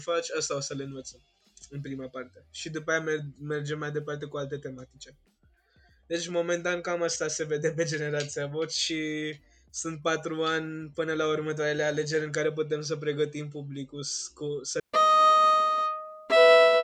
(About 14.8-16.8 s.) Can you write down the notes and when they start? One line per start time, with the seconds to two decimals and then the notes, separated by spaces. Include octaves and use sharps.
14.95 D#5
16.30 B4 E5